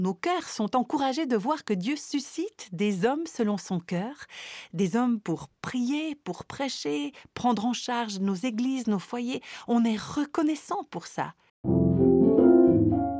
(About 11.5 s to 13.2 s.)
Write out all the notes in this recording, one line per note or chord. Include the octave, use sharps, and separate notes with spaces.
C2 F2
F3 C4 G4
A3 C#4
C4 E4 F4 A#4 C5
E2 G#2
C#4 F5